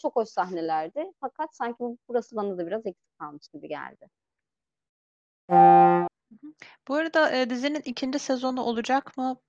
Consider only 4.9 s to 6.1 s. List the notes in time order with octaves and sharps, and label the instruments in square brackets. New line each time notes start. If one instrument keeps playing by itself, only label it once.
[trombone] F3 [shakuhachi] G5